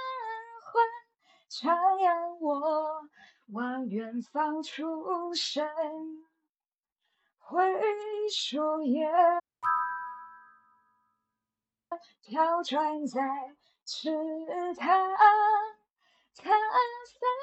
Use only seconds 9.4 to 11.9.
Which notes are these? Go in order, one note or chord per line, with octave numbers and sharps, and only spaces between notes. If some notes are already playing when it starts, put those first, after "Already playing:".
B5 D#6 E6 G6 G#6